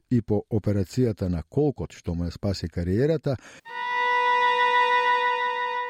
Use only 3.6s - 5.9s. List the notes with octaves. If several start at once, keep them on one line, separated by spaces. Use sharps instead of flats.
B4 A#5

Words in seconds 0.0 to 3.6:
и по операцијата на колкот што му ја спаси кариерата,